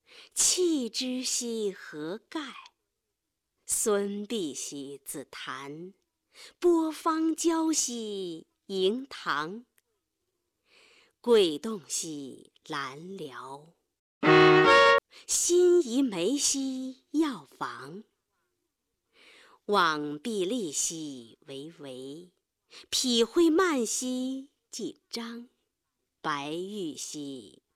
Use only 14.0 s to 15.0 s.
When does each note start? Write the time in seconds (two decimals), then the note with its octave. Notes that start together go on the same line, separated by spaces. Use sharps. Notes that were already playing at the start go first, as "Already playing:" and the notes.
14.23 D#3 F#4
14.66 A#4 C#5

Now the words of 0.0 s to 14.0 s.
弃之兮何盖？孙膑兮子檀，波芳娇兮盈堂。桂动兮兰寮，